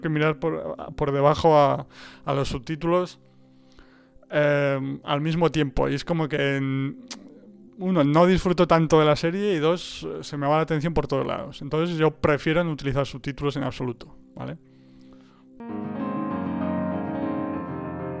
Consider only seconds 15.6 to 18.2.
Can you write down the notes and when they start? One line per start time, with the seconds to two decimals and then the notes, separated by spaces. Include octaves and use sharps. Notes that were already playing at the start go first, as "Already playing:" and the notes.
Already playing: A#3
15.69 G#2
15.84 D#3
15.95 C#4
15.99 G#2 C4
16.15 D#3
16.30 F#2 A#3 C#4
16.45 D#3 A#3 C#4
16.61 F#2 C4 D#4
16.77 D#3
16.91 G#2 A#3 C#4
17.07 D#3
17.15 C#4
17.22 G#2 C4
17.38 D#3
17.53 F2
17.68 C3 D#3
17.84 F2
17.99 C3 D#3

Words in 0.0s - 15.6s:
que mirar por, debajo a, los subtítulos em, al mismo tiempo. Y es como que, uno, no disfruto tanto de la serie y dos, se me va la atención por todos lados. Entonces yo prefiero no utilizar subtítulos en absoluto. ¿Vale?